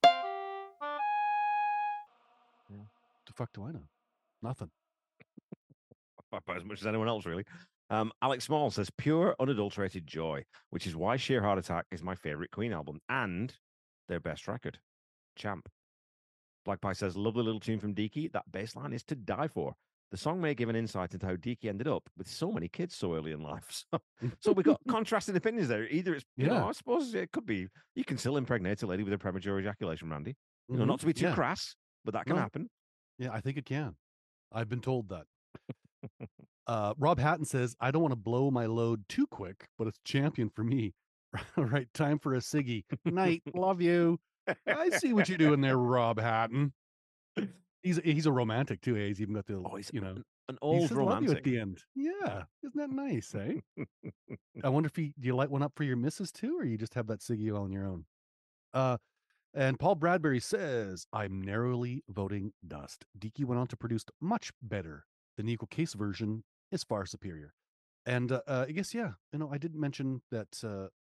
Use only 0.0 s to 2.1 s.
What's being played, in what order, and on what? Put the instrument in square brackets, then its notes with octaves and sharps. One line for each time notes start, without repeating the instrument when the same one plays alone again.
[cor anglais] C4 [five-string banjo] F5
[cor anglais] G4
D4
G#5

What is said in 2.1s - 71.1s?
Yeah. the fuck do I know? Nothing. about as much as anyone else, really. Um, Alex Small says pure, unadulterated joy, which is why Sheer Heart Attack is my favorite Queen album and their best record. Champ. Black Pie says lovely little tune from Deaky. That bass line is to die for. The song may give an insight into how Deaky ended up with so many kids so early in life. So, so we got contrasting opinions there. Either it's, you Yeah. know, I suppose it could be you can still impregnate a lady with a premature ejaculation, Randy. You know, Mhm. not to be too yeah. crass, but that can No. happen. Yeah, I think it can. I've been told that. uh, Rob Hatton says, I don't want to blow my load too quick, but it's champion for me. right, time for a Siggy. Night, love you. I see what you're doing there, Rob Hatton. He's he's a romantic too. eh? He's even got the Oh, you know An old says love you romantic. at the end. Yeah, isn't that nice? Eh? I wonder if you do you light one up for your missus too, or you just have that Siggy all on your own. Uh, and Paul Bradbury says, "I'm narrowly voting dust." Deaky went on to produce much better. The Neko Case version is far superior. And uh, uh, I guess yeah, you know, I did mention that uh,